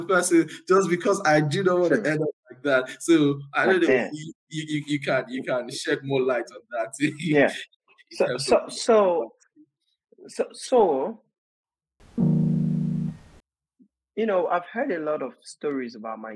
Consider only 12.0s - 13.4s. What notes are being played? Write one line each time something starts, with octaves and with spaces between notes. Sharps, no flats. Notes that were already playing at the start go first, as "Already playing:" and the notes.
D#3 F#3 A#3